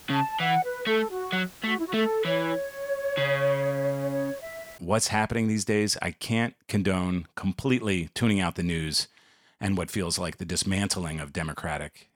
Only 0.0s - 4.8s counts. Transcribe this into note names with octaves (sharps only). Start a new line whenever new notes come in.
C#3 A5
E3 F#5
B4
A3 A4
F#4
F#3
A3 F#4
E4
F#4
A3 A4
E3 C#5
C#3
C#5
E5